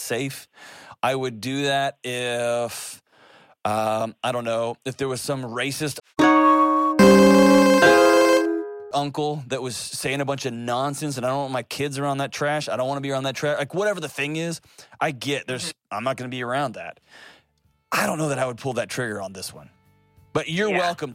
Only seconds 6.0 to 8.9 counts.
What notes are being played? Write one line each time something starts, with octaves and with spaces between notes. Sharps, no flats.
D#4 C#5 F#5 C#6
G3 C#4 C5
E4 G#4 B4 F5 G6